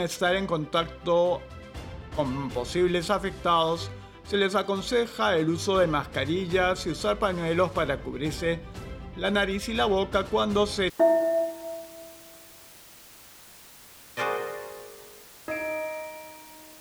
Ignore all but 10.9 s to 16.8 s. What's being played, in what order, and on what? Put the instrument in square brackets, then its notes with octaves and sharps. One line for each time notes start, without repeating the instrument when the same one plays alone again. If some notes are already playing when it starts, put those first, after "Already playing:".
[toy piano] E4 E5
[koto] F#4 G#4 A#4 C5 D5 D#5
[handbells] D#4 D7 [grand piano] D#5